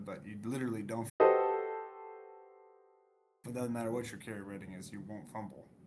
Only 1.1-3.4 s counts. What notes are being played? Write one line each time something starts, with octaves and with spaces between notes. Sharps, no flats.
F#4 G4 A4 B4 C5 D#5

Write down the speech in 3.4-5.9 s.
It doesn't matter what your carry rating is, you won't fumble.